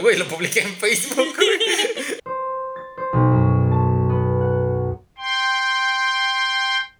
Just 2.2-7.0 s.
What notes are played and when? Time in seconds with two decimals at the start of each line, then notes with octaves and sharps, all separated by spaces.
2.26 C5
2.76 A6
2.97 C5
3.13 B1
3.31 F#2
3.71 A5
4.09 B3
4.41 F#5
5.18 G5 C6